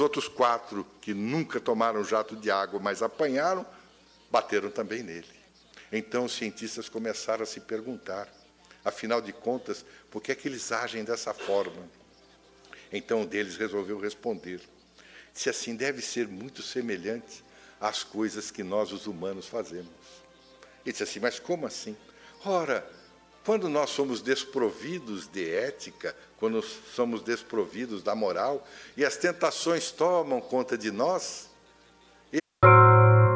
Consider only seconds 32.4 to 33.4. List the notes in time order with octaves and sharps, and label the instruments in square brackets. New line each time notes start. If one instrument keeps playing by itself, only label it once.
[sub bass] A2 [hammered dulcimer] F#3 C5 [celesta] E6 F6 D7